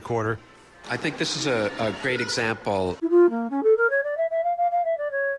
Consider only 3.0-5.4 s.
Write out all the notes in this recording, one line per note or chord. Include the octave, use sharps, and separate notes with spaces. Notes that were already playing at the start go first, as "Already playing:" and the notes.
E4
F4
A#3
C#4
A4
A#4
C#5
D5
E5
E5
F5
F5
F5
E5
D5
C#5